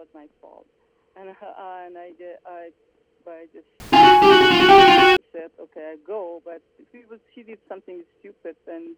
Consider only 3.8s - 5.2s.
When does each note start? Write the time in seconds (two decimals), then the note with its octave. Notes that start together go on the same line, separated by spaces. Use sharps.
3.93 F4 G#5
4.03 F#4
4.22 G4
4.31 F#4
4.41 F#4
4.51 F4
4.60 F#4
4.69 G4 G5
4.78 F#4
4.88 F4
4.98 F#4